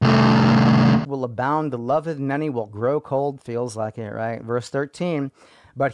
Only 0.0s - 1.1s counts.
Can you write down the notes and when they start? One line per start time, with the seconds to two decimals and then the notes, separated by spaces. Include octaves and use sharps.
0.02 C2 A3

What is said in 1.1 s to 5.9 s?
will abound, the love of many will grow cold. Feels like it, right? Verse 13 But